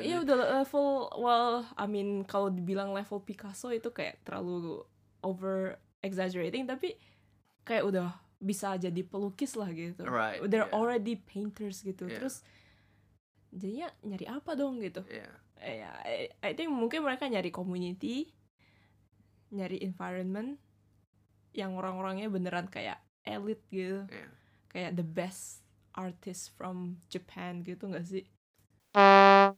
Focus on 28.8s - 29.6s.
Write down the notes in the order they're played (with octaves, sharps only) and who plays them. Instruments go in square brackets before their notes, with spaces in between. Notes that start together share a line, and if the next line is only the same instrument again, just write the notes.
[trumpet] G3